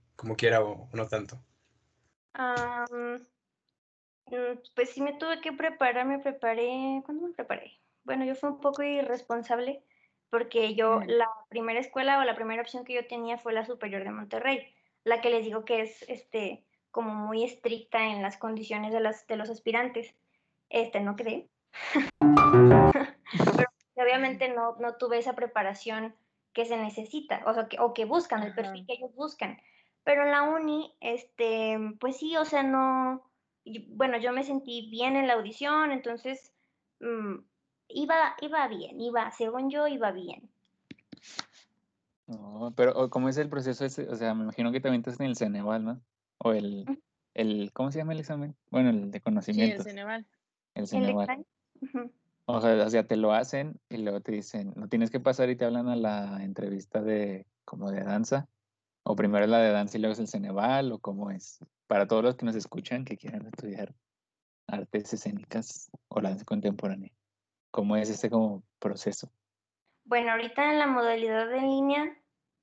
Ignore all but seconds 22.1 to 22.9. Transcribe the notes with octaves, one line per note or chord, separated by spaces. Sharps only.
D3
D6
B2
D#2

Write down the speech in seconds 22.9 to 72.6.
Pero obviamente no, no tuve esa preparación que se necesita, o sea, que, o que buscan, el perfil Ajá. que ellos buscan. Pero en la uni, este, pues sí, o sea, no, bueno, yo me sentí bien en la audición, entonces mm, iba, iba bien, iba, según yo, iba bien. No, pero o ¿cómo es el proceso ese? O sea, me imagino que también estás en el Ceneval, ¿no? O el, el, ¿cómo se llama el examen? Bueno, el de Sí, el Ceneval. el ¿El Ceneval. O sea, o sea, te lo hacen y luego te dicen, no tienes que pasar y te hablan a la entrevista de como de danza. O primero es la de danza y luego es el Ceneval, o cómo es. Para todos los que nos escuchan que quieran estudiar artes escénicas o danza contemporánea. ¿Cómo es ese como proceso? Bueno, ahorita en la modalidad en línea